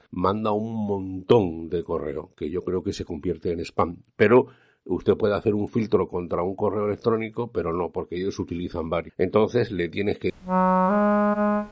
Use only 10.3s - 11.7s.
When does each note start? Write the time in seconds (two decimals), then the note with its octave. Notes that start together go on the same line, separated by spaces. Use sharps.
10.44 F#3
10.89 G#3
11.35 G#3